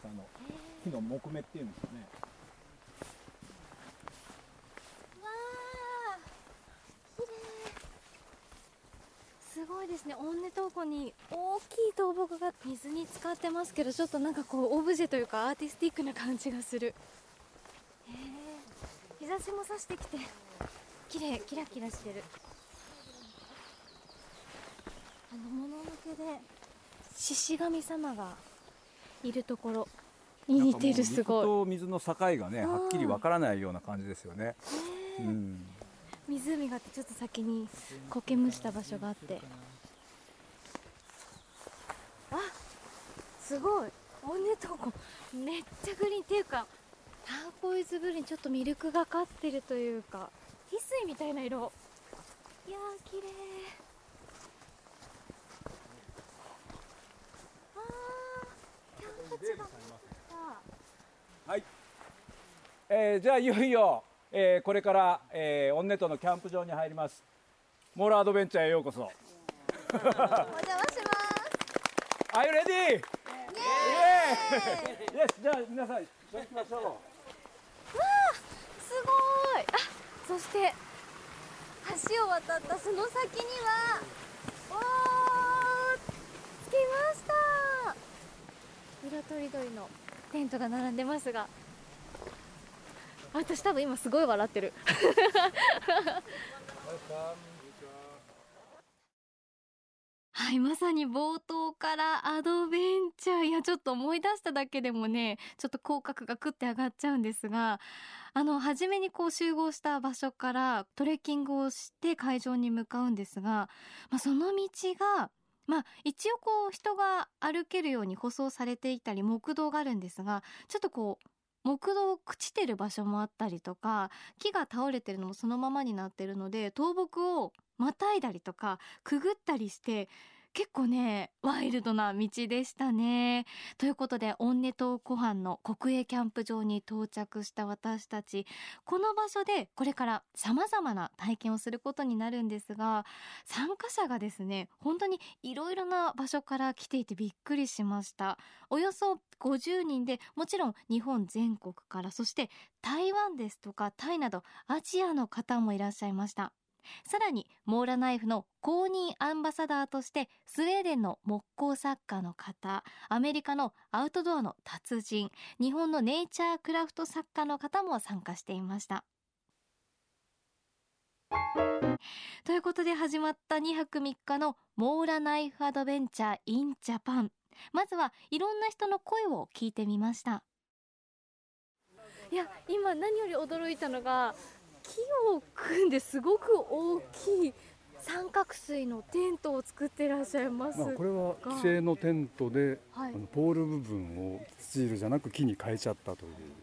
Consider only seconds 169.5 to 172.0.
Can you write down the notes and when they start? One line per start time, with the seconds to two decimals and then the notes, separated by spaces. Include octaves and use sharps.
171.31 G#5 A5 C#6 C7
171.55 D#4 A#4 C#5 E5
171.81 B2 C4 D#4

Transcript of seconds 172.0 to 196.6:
ということで始まった2泊3日のモーラナイフアドベンチャーインジャパン。まずはいろんな人の声を聞いてみました。いや今何より驚いたのが木を組んですごく大きい三角錐のテントを作っていらっしゃいます、まあ、これは既製のテントで、はい、あのポール部分をスチールじゃなく木に変えちゃったという。